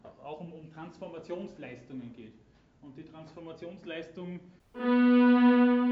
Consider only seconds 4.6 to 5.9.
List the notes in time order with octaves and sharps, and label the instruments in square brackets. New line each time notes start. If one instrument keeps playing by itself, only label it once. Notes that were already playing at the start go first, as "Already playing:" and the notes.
[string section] B3